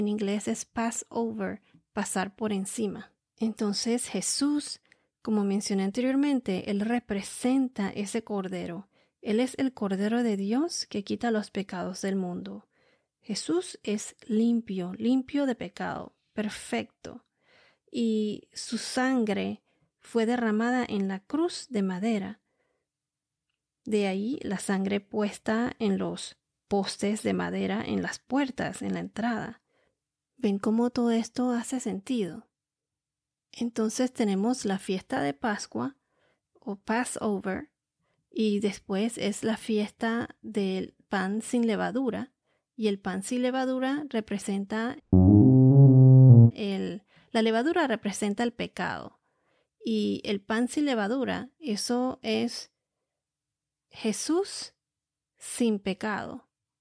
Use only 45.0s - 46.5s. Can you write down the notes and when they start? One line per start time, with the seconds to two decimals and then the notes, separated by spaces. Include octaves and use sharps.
45.13 F#2
45.28 G#2
45.41 C3
45.71 C#3
45.86 C3
46.29 A#2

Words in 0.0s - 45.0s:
en inglés es pass over, pasar por encima. Entonces Jesús como mencioné anteriormente, Él representa ese Cordero. Él es el Cordero de Dios que quita los pecados del mundo. Jesús es limpio, limpio de pecado, perfecto. Y su sangre fue derramada en la cruz de madera. De ahí la sangre puesta en los postes de madera en las puertas, en la entrada. ¿Ven cómo todo esto hace sentido? Entonces tenemos la fiesta de Pascua o Passover y después es la fiesta del pan sin levadura y el pan sin levadura representa